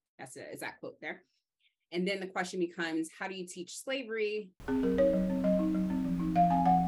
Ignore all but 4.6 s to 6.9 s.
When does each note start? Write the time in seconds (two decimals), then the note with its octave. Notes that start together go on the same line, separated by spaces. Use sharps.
4.68 C4 G#4
4.83 F#3 A#4
4.98 D#4 C#5
5.13 F#3
5.29 C4
5.44 F#3 D#5
5.59 D#4
5.74 F#3
5.90 C4
6.05 F3
6.20 D#4
6.35 F3 F5
6.50 C4 G#5
6.66 F3 F#5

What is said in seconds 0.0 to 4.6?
That's a, is that quote there? And then the question becomes, how do you teach slavery?